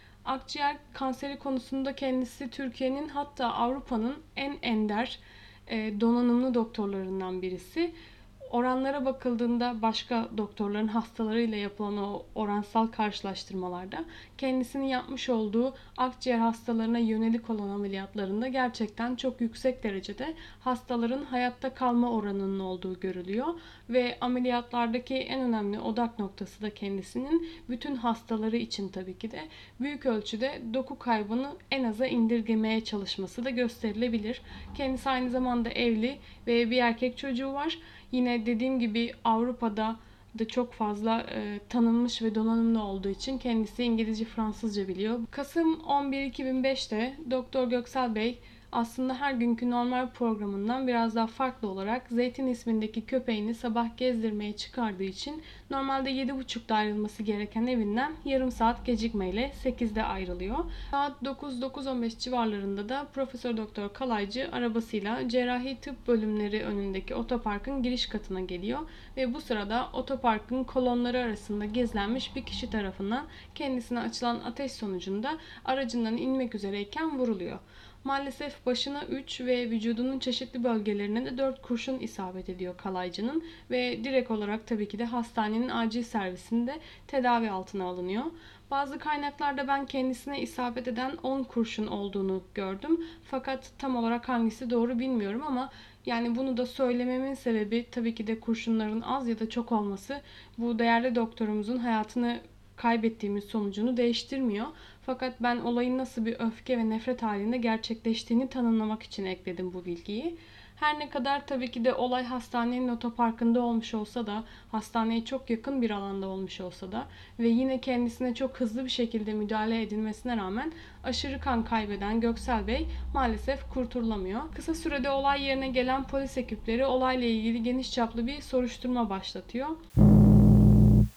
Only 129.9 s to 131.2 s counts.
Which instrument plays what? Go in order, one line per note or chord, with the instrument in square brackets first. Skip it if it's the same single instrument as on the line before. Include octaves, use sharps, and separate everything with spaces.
[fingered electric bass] A#1 D#3 G#3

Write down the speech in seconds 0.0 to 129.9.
Akciğer kanseri konusunda kendisi Türkiye'nin hatta Avrupa'nın en ender e, donanımlı doktorlarından birisi oranlara bakıldığında başka doktorların hastalarıyla yapılan o oransal karşılaştırmalarda kendisinin yapmış olduğu akciğer hastalarına yönelik olan ameliyatlarında gerçekten çok yüksek derecede hastaların hayatta kalma oranının olduğu görülüyor ve ameliyatlardaki en önemli odak noktası da kendisinin bütün hastaları için tabii ki de büyük ölçüde doku kaybını en aza indirgemeye çalışması da gösterilebilir. Kendisi aynı zamanda evli ve bir erkek çocuğu var. Yine dediğim gibi Avrupa'da da çok fazla e, tanınmış ve donanımlı olduğu için kendisi İngilizce, Fransızca biliyor. Kasım 11 2005'te Doktor Göksel Bey aslında her günkü normal programından biraz daha farklı olarak Zeytin ismindeki köpeğini sabah gezdirmeye çıkardığı için normalde 7.30'da ayrılması gereken evinden yarım saat gecikmeyle 8'de ayrılıyor. Saat 9-9.15 civarlarında da Profesör Doktor Kalaycı arabasıyla cerrahi tıp bölümleri önündeki otoparkın giriş katına geliyor ve bu sırada otoparkın kolonları arasında gizlenmiş bir kişi tarafından kendisine açılan ateş sonucunda aracından inmek üzereyken vuruluyor. Maalesef başına 3 ve vücudunun çeşitli bölgelerine de 4 kurşun isabet ediyor kalaycının ve direkt olarak tabii ki de hastanenin acil servisinde tedavi altına alınıyor. Bazı kaynaklarda ben kendisine isabet eden 10 kurşun olduğunu gördüm. Fakat tam olarak hangisi doğru bilmiyorum ama yani bunu da söylememin sebebi tabii ki de kurşunların az ya da çok olması bu değerli doktorumuzun hayatını kaybettiğimiz sonucunu değiştirmiyor. Fakat ben olayın nasıl bir öfke ve nefret halinde gerçekleştiğini tanımlamak için ekledim bu bilgiyi. Her ne kadar tabii ki de olay hastanenin otoparkında olmuş olsa da, hastaneye çok yakın bir alanda olmuş olsa da ve yine kendisine çok hızlı bir şekilde müdahale edilmesine rağmen aşırı kan kaybeden Göksel Bey maalesef kurturulamıyor. Kısa sürede olay yerine gelen polis ekipleri olayla ilgili geniş çaplı bir soruşturma başlatıyor.